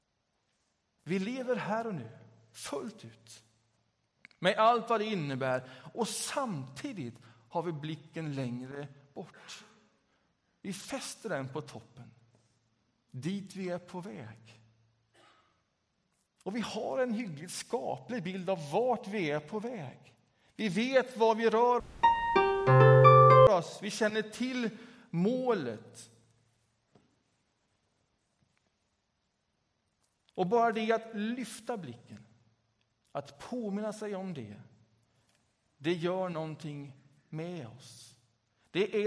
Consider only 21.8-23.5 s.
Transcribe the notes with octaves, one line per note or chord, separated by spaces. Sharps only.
A#5
G4
C3
A4
D6
C5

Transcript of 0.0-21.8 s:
Vi lever här och nu, fullt ut med allt vad det innebär och samtidigt har vi blicken längre bort. Vi fäster den på toppen, dit vi är på väg. Och vi har en hyggligt skaplig bild av vart vi är på väg. Vi vet var vi rör